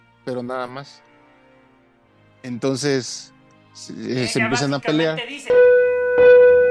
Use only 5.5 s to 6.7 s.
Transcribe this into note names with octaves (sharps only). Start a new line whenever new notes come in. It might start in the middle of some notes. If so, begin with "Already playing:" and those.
Already playing: B4
B4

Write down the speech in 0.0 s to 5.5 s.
pero nada más. Entonces, se, eh, se Ella empiezan a pelear. básicamente